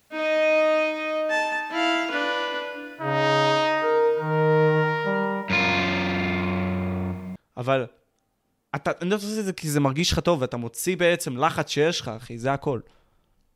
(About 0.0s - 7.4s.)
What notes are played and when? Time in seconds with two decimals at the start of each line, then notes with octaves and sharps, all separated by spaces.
0.12 D#4 D#5
1.30 A5
1.71 E4 F5
2.11 D4 B4
3.01 C#3 D#4
3.83 A#4
4.17 D#3 A#4
5.06 G3
5.50 F#2 F4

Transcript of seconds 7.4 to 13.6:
אבל אתה, אני לא עושה את זה כי זה מרגיש לך טוב, ואתה מוציא בעצם לחץ שיש לך, אחי, זה הכל.